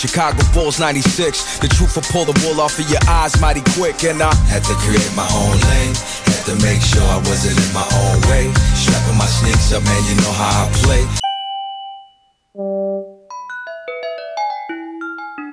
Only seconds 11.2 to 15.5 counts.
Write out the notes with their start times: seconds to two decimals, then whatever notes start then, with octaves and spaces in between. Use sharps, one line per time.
11.21 G5 F#7
12.57 G3
13.30 B5
13.50 F#6
13.67 E5
13.88 B4
14.03 E5
14.18 D5
14.37 G#5
14.50 G5
14.69 E4
15.01 F6
15.18 G#5
15.38 D4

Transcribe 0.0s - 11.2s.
Chicago Bulls 96. The truth will pull the wool off of your eyes mighty quick, and I Had to create my own lane. Had to make sure I wasn't in my own way. Strapping my sneaks up, man, you know how I play.